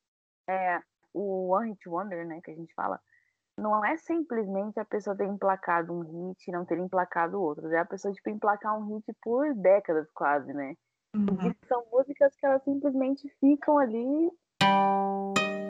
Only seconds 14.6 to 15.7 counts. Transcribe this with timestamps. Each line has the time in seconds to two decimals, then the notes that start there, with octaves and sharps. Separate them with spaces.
14.61 G3
15.36 D#5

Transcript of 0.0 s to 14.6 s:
é, o One Hit Wonder, né, que a gente fala, não é simplesmente a pessoa ter emplacado um hit e não ter emplacado outros. É a pessoa, tipo, emplacar um hit por décadas quase, né? Uhum. Porque são músicas que elas simplesmente ficam ali